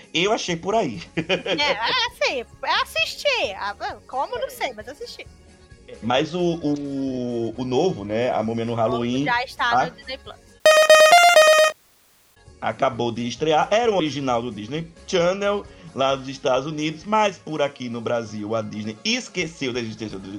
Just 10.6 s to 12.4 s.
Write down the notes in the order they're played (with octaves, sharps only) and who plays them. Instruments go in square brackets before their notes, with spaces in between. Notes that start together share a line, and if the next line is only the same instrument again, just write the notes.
[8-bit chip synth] D#5
D#5
F5
D#5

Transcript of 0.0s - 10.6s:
Eu achei por aí. é, é assim, é assistir. Ah, Como, não sei, mas assistir. Mas o, o, o novo, né? A Múmia no Halloween. Já está Ah. no Disney Plus.